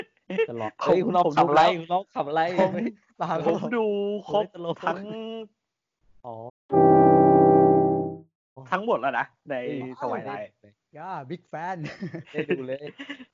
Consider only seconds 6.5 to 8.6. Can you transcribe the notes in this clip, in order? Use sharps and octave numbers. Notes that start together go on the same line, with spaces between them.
G2 C3 E3 C#4 D#4 G4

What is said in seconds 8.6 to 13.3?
ทั้งหมดแล้วนะ ในเอ้ยสวายไลท์ย่าบิ๊กแฟนได้ดูเลย